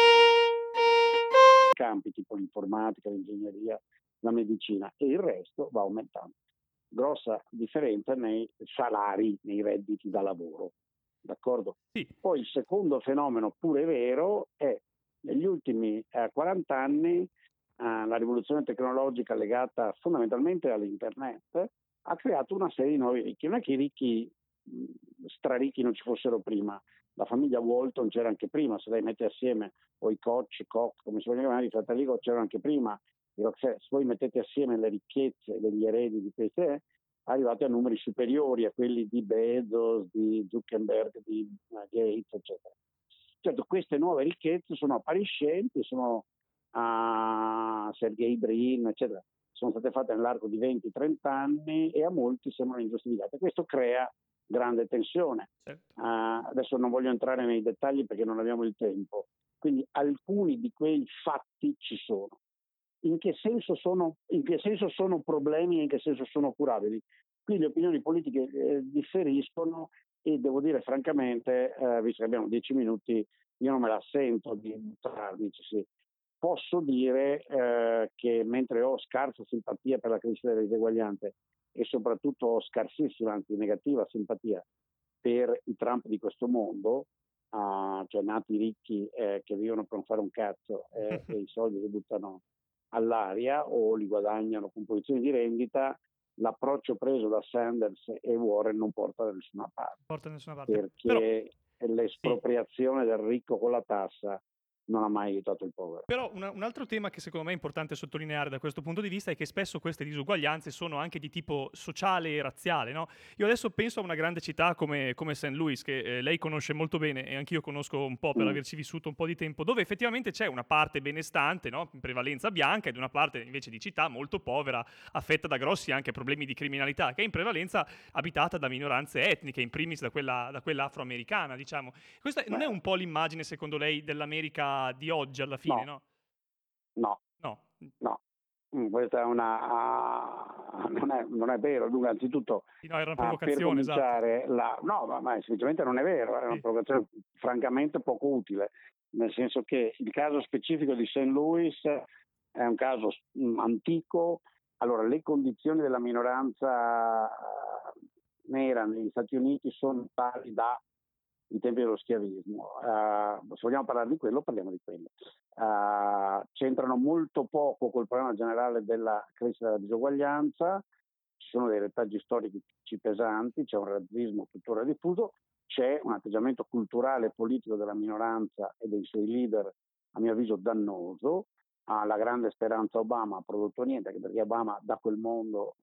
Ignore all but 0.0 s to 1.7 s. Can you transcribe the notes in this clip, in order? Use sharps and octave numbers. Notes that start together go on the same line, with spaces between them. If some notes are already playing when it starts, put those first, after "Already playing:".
Already playing: A#4
A#4
C5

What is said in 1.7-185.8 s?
campi tipo l'informatica, l'ingegneria, la medicina, e il resto va aumentando. Grossa differenza nei salari, nei redditi da lavoro. D'accordo? Sì. Poi il secondo fenomeno pure vero è negli ultimi eh, 40 anni la rivoluzione tecnologica legata fondamentalmente all'internet ha creato una serie di nuovi ricchi. Non è che i ricchi straricchi non ci fossero prima, la famiglia Walton c'era anche prima, se lei mette assieme o i Koch, Koch, come si vogliono chiamare, i fratelli Koch c'erano anche prima, se voi mettete assieme le ricchezze degli eredi di queste, arrivate a numeri superiori a quelli di Bezos, di Zuckerberg, di uh, Gates, eccetera. Certo, queste nuove ricchezze sono appariscenti, sono a Sergey Brin, eccetera, sono state fatte nell'arco di 20-30 anni e a molti sembrano ingiustificate. Questo crea grande tensione. Certo. Uh, adesso non voglio entrare nei dettagli perché non abbiamo il tempo. Quindi alcuni di quei fatti ci sono. in che senso sono, in che senso sono problemi e in che senso sono curabili. Qui le opinioni politiche eh, differiscono e devo dire francamente, eh, visto che abbiamo dieci minuti, io non me la sento di buttarmi. Sì. Posso dire eh, che mentre ho scarsa simpatia per la crescita delle diseguaglianze e soprattutto ho scarsissima, anzi negativa simpatia per i Trump di questo mondo, uh, cioè nati ricchi eh, che vivono per non fare un cazzo eh, e i soldi li buttano all'aria o li guadagnano con posizioni di rendita, l'approccio preso da Sanders e Warren non porta da nessuna parte. Porta da nessuna parte. Perché Però, l'espropriazione sì. del ricco con la tassa non ha mai aiutato il povero. Però una, un altro tema che secondo me è importante sottolineare da questo punto di vista è che spesso queste disuguaglianze sono anche di tipo sociale e razziale. No? Io adesso penso a una grande città come, come St. Louis, che eh, lei conosce molto bene e anch'io conosco un po' per mm. averci vissuto un po' di tempo, dove effettivamente c'è una parte benestante, no? in prevalenza bianca, ed una parte invece di città molto povera, affetta da grossi anche problemi di criminalità, che è in prevalenza abitata da minoranze etniche, in primis da quella, da quella afroamericana. Diciamo. Questa Beh. non è un po' l'immagine, secondo lei, dell'America di oggi alla fine, no? No. No. no. Mm, questa è una. Uh, non, è, non, è, vero. Dunque, anzitutto. Sì, no, era una provocazione. esatto. la, no, ma, ma, semplicemente non è vero. È una sì. provocazione francamente poco utile. Nel senso che il caso specifico di St. Louis è un caso mm, antico. Allora, le condizioni della minoranza nera negli Stati Uniti sono tali da i tempi dello schiavismo. Uh, se vogliamo parlare di quello, parliamo di quello. Uh, c'entrano molto poco col problema generale della crescita della disuguaglianza, ci sono dei retaggi storici pesanti, c'è un razzismo tuttora diffuso, c'è un atteggiamento culturale e politico della minoranza e dei suoi leader, a mio avviso, dannoso. Uh, la grande speranza Obama ha prodotto niente, perché Obama da quel mondo